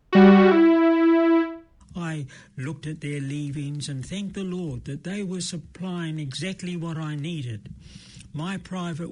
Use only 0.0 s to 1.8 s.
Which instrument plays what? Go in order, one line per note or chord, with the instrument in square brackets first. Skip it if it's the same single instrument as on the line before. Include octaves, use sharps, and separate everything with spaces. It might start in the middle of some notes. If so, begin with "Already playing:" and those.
[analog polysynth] G3 F#4
E4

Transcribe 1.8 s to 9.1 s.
I looked at their leavings and thanked the Lord that they were supplying exactly what I needed. My private